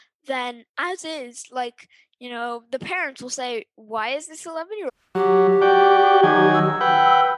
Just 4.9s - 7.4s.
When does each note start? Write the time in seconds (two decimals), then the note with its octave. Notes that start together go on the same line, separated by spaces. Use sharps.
5.15 F#3 G4
5.62 F#4 D5 G5
6.23 D#3 F#3 G#5
6.54 E6
6.81 B4 F#5 G5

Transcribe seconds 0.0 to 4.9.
then as is, like, you know, the parents will say, Why is this 11 year